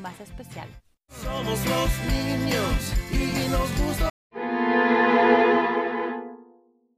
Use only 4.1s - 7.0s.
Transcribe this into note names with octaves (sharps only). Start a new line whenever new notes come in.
A#3 B3 F4 G#4 A4 B4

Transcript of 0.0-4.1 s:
más especial. Somos los niños y nos gusta